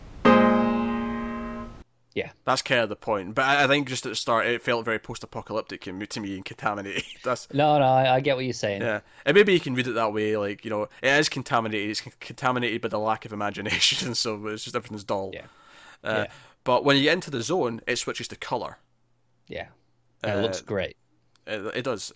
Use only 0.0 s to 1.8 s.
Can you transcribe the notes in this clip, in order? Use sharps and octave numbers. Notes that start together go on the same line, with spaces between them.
A#2 G#3 C5 D#5